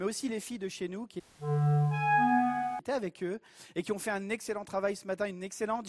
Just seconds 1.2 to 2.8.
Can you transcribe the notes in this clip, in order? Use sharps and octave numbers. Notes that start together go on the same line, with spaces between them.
D3
G#5
B3
F#5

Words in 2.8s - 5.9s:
étaient avec eux et qui ont fait un excellent travail ce matin, une excellente,